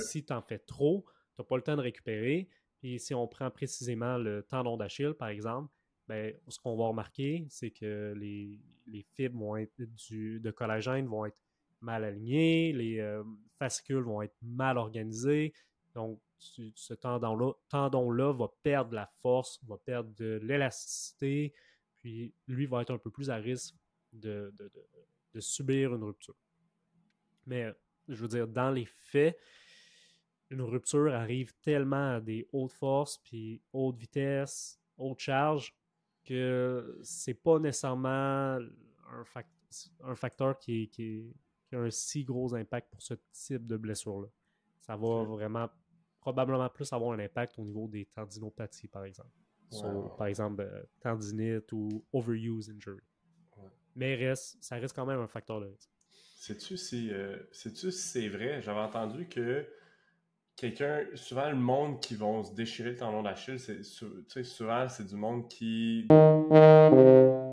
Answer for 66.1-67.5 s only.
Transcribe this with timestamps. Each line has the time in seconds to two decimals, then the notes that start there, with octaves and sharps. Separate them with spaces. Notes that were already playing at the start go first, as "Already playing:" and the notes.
Already playing: D#3
66.51 D#3
66.92 C3